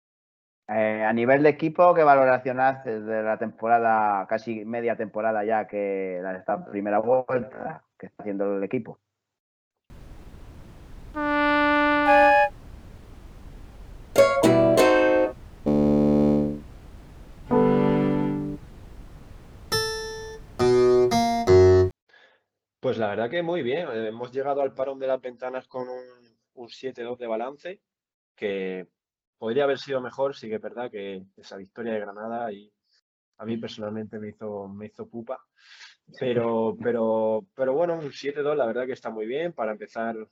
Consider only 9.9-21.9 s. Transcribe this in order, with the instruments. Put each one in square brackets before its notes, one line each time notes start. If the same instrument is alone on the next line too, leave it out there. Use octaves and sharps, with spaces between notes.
[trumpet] D4
[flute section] D5 G#5
[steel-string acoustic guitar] C#5 F5
B2 G3 E4 D5
C4 D#4 F#4 A4 C5
[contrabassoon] D2
[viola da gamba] D3 G3 D4 [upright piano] B3 A4
[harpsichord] A4
B2
A#3
F#2